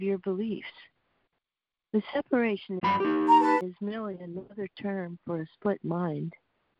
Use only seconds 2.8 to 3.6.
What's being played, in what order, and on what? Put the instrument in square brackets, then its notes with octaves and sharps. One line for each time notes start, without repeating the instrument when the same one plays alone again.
[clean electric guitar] G2 F#3 B5
D#4 G4
[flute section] A#5
B4 A5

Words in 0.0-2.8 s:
your beliefs. The separation